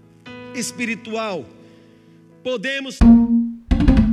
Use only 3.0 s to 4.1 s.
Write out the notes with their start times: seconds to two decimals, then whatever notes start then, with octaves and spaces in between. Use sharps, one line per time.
3.01 A#3
3.71 C4
3.80 D4
3.88 C4
3.97 A3